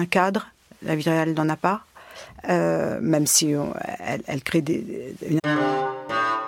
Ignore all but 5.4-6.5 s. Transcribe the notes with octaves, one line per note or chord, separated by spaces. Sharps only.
D3
C3
A2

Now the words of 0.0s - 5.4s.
un cadre, la vie réelle n'en a pas. euh, même si elle, crée une